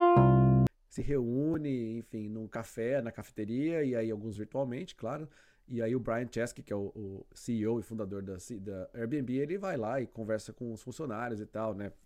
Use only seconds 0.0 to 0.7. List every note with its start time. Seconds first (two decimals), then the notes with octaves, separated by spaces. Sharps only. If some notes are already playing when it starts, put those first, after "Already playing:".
Already playing: F4
0.16 C2